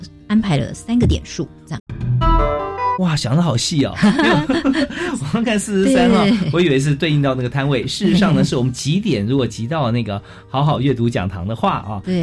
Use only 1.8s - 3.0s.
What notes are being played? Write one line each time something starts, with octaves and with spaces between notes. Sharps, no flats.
C#3
B2 F3
E1 D#4 E4
F2 D3
G4
B4